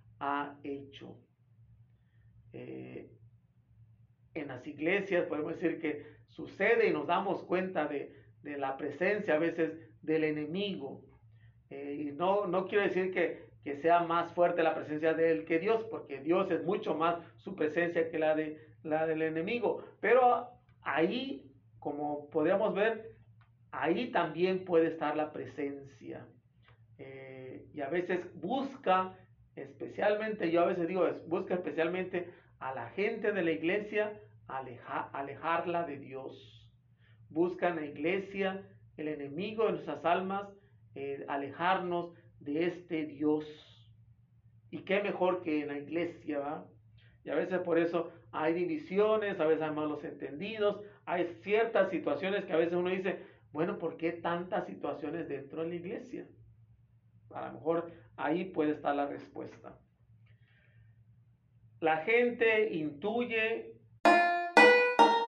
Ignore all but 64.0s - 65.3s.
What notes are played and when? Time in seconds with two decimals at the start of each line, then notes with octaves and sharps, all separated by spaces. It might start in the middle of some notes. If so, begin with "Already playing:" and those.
64.05 F4
64.57 B4
64.99 A#4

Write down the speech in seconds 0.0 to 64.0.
ha hecho. Eh, en las iglesias podemos decir que sucede y nos damos cuenta de, la presencia a veces del enemigo. Eh, y no, no quiero decir que, que, sea más fuerte la presencia de él que Dios, porque Dios es mucho más su presencia que la, de, la del enemigo. Pero ahí, como podemos ver, ahí también puede estar la presencia. Eh, y a veces busca, especialmente, yo a veces digo, busca especialmente a la gente de la iglesia alejarla de Dios. Busca en la iglesia el enemigo de nuestras almas, eh, alejarnos de este Dios. Y qué mejor que en la iglesia, ¿va? Y a veces por eso hay divisiones, a veces hay malos entendidos, hay ciertas situaciones que a veces uno dice, bueno, ¿por qué tantas situaciones dentro de la iglesia? A lo mejor ahí puede estar la respuesta. La gente intuye